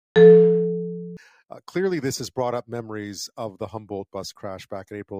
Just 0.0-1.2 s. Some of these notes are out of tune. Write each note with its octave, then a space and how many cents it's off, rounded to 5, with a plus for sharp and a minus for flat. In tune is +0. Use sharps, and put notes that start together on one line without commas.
F3 +0 A4 -15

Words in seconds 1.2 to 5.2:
Uh, clearly, this has brought up memories of the Humboldt bus crash back in April